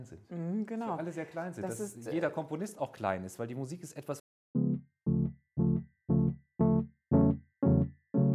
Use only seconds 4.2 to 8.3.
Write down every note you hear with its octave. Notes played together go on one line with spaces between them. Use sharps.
C#3 F3 G#3 B3
D2 C#3 F3 A3
D2 C#3 F3 A3
D2 C#3 F3 A3
D2 C#3 F3 A3
E2 C#3 F#3 A3 C#4
E2 C#3 F#3 A3 C#4
C#3 F#3 A3 C#4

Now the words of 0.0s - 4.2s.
sind. Mhm, genau. Wir alle sehr klein sind, Das dass ist, äh, jeder Komponist auch klein ist, weil die Musik ist etwas,